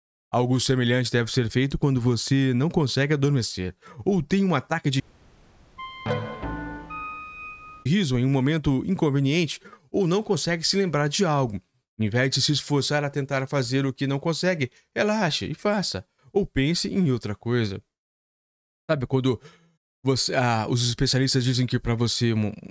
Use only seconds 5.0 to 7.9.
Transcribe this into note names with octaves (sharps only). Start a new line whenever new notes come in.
C6
A2 D3 B4
A1 D4
D#6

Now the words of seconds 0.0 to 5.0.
Algo semelhante deve ser feito quando você não consegue adormecer, ou tem um ataque de